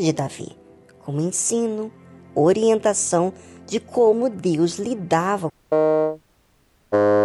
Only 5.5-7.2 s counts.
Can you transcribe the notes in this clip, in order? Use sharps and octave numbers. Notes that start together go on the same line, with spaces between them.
D#3
G#2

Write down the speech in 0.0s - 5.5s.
de Davi, como ensino, orientação de como Deus lidava